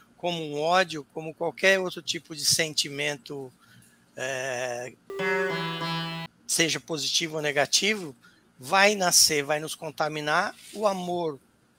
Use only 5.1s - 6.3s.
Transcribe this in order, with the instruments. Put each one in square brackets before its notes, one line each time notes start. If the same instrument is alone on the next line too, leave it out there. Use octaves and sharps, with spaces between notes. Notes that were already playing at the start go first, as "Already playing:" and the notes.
Already playing: [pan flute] G4
[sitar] F#3
E3
E3